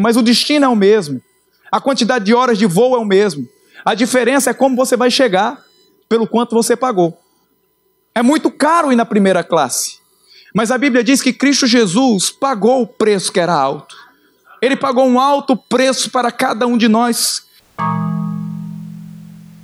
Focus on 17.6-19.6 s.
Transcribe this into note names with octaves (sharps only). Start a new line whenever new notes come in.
A#2 E3 G#3 A#5 C#6 D#6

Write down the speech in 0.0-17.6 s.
Mas o destino é o mesmo. A quantidade de horas de voo é o mesmo. A diferença é como você vai chegar, pelo quanto você pagou. É muito caro ir na primeira classe. Mas a Bíblia diz que Cristo Jesus pagou o preço que era alto. Ele pagou um alto preço para cada um de nós,